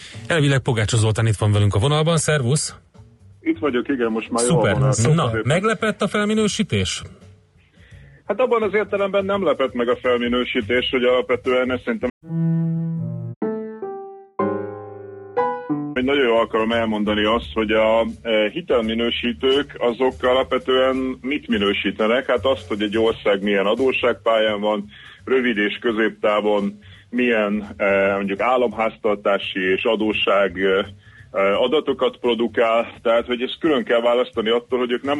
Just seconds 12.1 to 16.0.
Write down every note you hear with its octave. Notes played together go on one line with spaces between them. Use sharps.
E3
A#2
A3
G4
G#2 G3 C#5 C6
B4 G#5 B5
D3